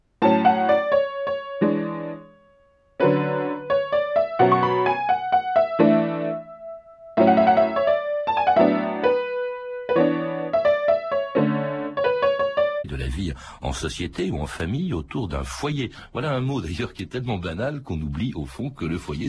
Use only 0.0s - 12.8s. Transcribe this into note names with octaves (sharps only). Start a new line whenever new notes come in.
A2 F#3 C#4 A5
F#5
D5
C#5
C#5
E3 G#3 D4
D3 F#3 C#4 B4
C#5
D5
E5
B2 F#3 C#4 F#5
C#6
B5
G#5
F#5
F#5
E5
E3 A3 D4
A2 F#3 C#4 E5
F#5
E5
F#5
E5
C#5
D5
A5
G#5
F#5
A2 F#3 B3 D4 E5
B4
B4
E3 B3 D4 C#5
E5
D5
E5
C#5
D3 A3 C#4
C#5
B4
C#5
C#5
D5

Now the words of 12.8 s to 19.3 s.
de la vie en société ou en famille autour d'un foyer. Voilà un mot d'ailleurs qui est tellement banal qu'on oublie au fond que le foyer,